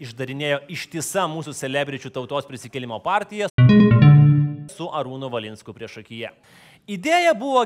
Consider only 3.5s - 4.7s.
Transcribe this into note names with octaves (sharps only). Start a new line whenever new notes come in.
B2
G#3
G#3
A#2
D3